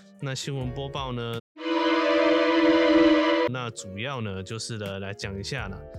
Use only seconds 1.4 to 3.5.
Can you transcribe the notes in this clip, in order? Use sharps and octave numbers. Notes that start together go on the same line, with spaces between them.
D#4 E4 B4 D5 B5 C6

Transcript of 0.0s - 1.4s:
那新闻播报呢？